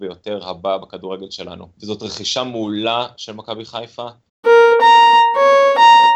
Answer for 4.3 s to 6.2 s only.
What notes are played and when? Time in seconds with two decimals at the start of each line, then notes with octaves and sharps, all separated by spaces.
4.46 A#4
4.81 A#5
5.36 C#5
5.78 A#5